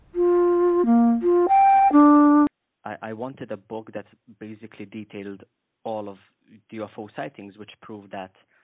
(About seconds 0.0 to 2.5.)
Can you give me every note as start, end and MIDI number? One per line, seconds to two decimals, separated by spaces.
0.14 0.84 65
0.85 1.11 58
1.22 1.45 65
1.48 1.90 79
1.92 2.44 62